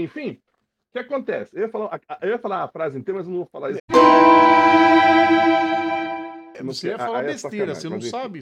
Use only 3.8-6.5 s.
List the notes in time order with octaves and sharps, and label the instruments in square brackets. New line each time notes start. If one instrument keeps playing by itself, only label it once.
[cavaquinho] D#4 B4 C6 [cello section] E4 [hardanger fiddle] G5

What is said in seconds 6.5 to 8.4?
É, Você ia falar aí é besteira, você não mas sabe.